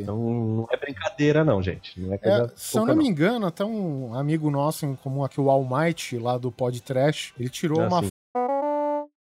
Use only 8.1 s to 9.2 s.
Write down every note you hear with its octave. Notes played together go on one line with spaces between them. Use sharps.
B3
C#4
D4